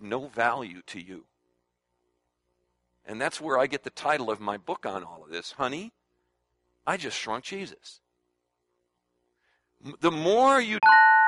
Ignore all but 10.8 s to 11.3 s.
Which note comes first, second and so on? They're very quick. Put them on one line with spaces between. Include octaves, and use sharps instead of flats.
A5 F#6 C6 A#6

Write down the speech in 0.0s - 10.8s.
no value to you. And that's where I get the title of my book on all of this. Honey, I just shrunk Jesus. The more you